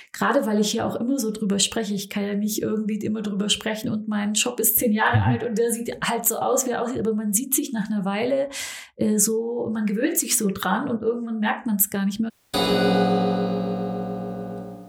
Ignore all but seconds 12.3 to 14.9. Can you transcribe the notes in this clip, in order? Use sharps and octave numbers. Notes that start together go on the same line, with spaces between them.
A#1 F#2 E3 G#4 B4 F#5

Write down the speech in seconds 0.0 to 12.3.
gerade weil ich ja auch immer so drüber spreche. Ich kann ja nicht irgendwie immer drüber sprechen und mein Shop ist zehn Jahre Mhm. alt und der sieht halt so aus, wie er aussieht. Aber man sieht sich nach einer Weile äh, so, man gewöhnt sich so dran und irgendwann merkt man es gar nicht mehr.